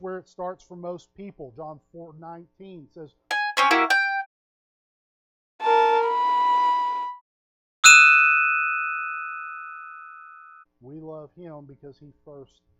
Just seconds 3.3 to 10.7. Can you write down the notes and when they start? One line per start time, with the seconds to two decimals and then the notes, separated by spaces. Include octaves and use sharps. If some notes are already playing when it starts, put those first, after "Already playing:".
3.31 G#5
3.57 C4 C#4 C#5
3.71 A#3 E4 F#4 G4
3.90 G5
5.62 A#4 A5
6.06 B5
7.84 D#6 E6 F#6 D#7 E7